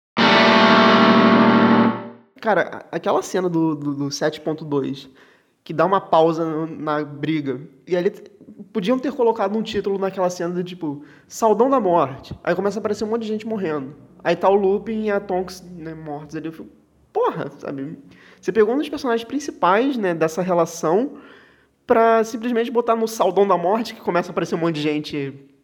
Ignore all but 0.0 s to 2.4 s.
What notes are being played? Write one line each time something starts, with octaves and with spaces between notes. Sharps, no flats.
A#2 G3 A3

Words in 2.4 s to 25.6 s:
Cara, aquela cena do, do, do 7.2 que dá uma pausa na briga. E ali podiam ter colocado um título naquela cena de tipo, Saudão da Morte. Aí começa a aparecer um monte de gente morrendo. Aí tá o Lupin e a Tonks né, mortos ali. Eu fico, porra, sabe? Você pegou um dos personagens principais né, dessa relação pra simplesmente botar no Saudão da Morte, que começa a aparecer um monte de gente.